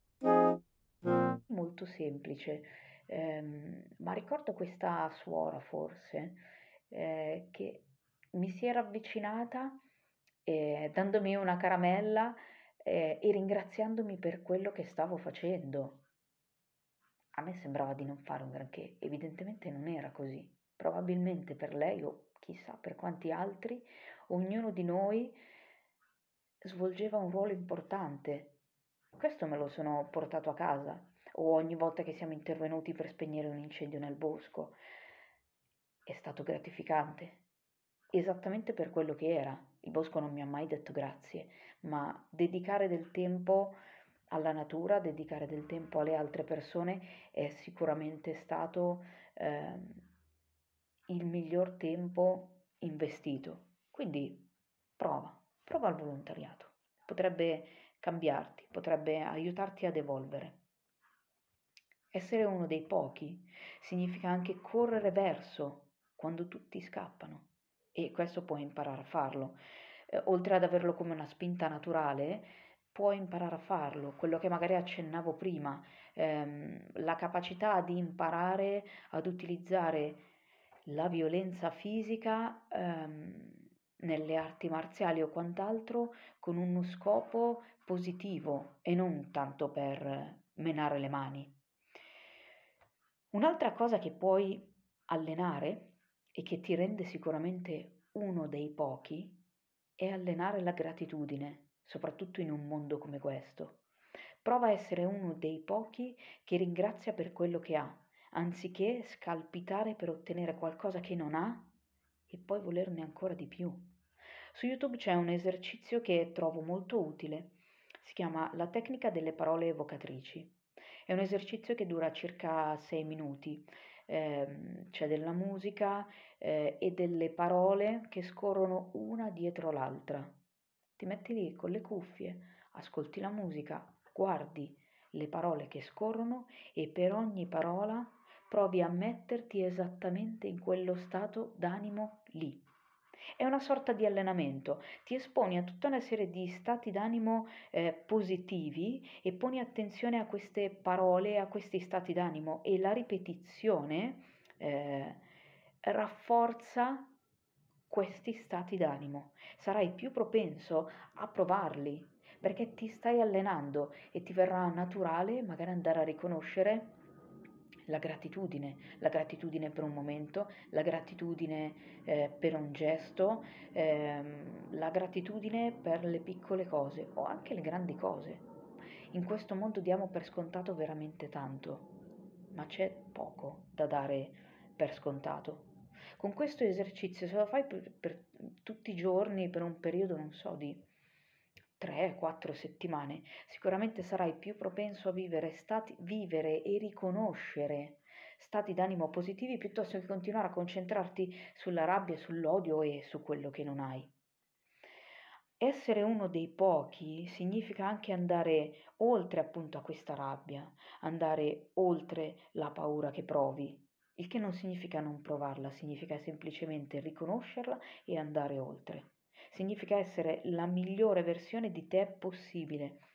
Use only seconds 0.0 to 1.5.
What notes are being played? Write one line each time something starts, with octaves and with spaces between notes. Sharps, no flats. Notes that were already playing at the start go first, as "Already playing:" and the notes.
F3 C4 D#4 G#4
A#2 F3 C4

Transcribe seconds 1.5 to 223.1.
molto semplice, ehm, ma ricordo questa suora forse eh, che mi si era avvicinata eh, dandomi una caramella eh, e ringraziandomi per quello che stavo facendo. A me sembrava di non fare un granché, evidentemente non era così. Probabilmente per lei o chissà per quanti altri, ognuno di noi svolgeva un ruolo importante. Questo me lo sono portato a casa, o ogni volta che siamo intervenuti per spegnere un incendio nel bosco. È stato gratificante, esattamente per quello che era. Il bosco non mi ha mai detto grazie, ma dedicare del tempo alla natura, dedicare del tempo alle altre persone è sicuramente stato eh, il miglior tempo investito. Quindi prova, prova il volontariato. Potrebbe cambiarti, potrebbe aiutarti ad evolvere. Essere uno dei pochi significa anche correre verso quando tutti scappano e questo puoi imparare a farlo. Eh, oltre ad averlo come una spinta naturale, puoi imparare a farlo, quello che magari accennavo prima, ehm, la capacità di imparare ad utilizzare la violenza fisica ehm, nelle arti marziali o quant'altro con uno scopo positivo e non tanto per menare le mani. Un'altra cosa che puoi allenare e che ti rende sicuramente uno dei pochi è allenare la gratitudine, soprattutto in un mondo come questo. Prova a essere uno dei pochi che ringrazia per quello che ha, anziché scalpitare per ottenere qualcosa che non ha e poi volerne ancora di più. Su YouTube c'è un esercizio che trovo molto utile. Si chiama La tecnica delle parole evocatrici. È un esercizio che dura circa 6 minuti eh, c'è della musica eh, e delle parole che scorrono una dietro l'altra. Ti metti lì con le cuffie, ascolti la musica, guardi le parole che scorrono e per ogni parola provi a metterti esattamente in quello stato d'animo lì. È una sorta di allenamento, ti esponi a tutta una serie di stati d'animo eh, positivi e poni attenzione a queste parole, a questi stati d'animo e la ripetizione eh, rafforza questi stati d'animo. Sarai più propenso a provarli perché ti stai allenando e ti verrà naturale magari andare a riconoscere la gratitudine, la gratitudine per un momento, la gratitudine eh, per un gesto, ehm, la gratitudine per le piccole cose o anche le grandi cose. In questo mondo diamo per scontato veramente tanto, ma c'è poco da dare per scontato. Con questo esercizio, se lo fai per, per tutti i giorni, per un periodo, non so, di 3-4 settimane, sicuramente sarai più propenso a vivere, stati, vivere e riconoscere stati d'animo positivi piuttosto che continuare a concentrarti sulla rabbia, sull'odio e su quello che non hai. Essere uno dei pochi significa anche andare oltre appunto a questa rabbia, andare oltre la paura che provi, il che non significa non provarla, significa semplicemente riconoscerla e andare oltre significa essere la migliore versione di te possibile,